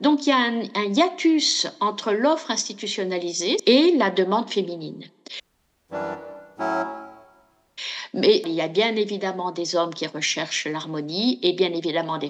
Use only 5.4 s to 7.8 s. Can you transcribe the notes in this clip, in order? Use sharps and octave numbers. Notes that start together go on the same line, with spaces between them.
F#2 E3 G3 D4
A2 F#3 C#4 E4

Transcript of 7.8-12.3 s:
Mais il y a bien évidemment des hommes qui recherchent l'harmonie et bien évidemment des